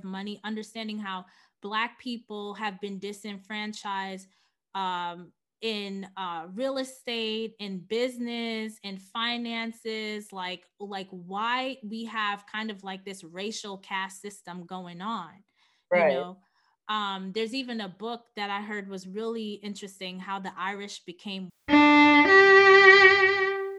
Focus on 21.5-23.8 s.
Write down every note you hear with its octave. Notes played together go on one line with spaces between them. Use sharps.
D4
G4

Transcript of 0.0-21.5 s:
Money, understanding how Black people have been disenfranchised um, in uh, real estate in business in finances like like why we have kind of like this racial caste system going on right. you know? Um, there's even a book that i heard was really interesting how the irish became